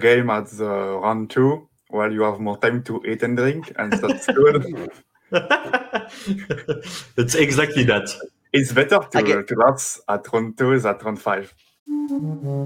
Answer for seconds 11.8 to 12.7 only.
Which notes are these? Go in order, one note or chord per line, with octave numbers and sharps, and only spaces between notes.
D4
C#4
D#3
C#3